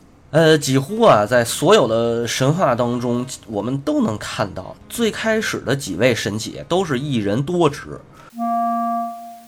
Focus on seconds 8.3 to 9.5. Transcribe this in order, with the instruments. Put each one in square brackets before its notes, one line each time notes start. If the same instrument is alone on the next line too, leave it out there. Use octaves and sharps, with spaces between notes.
[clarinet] A#3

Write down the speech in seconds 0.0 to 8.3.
呃，几乎啊，在所有的神话当中，我们都能看到，最开始的几位神祇都是一人多职，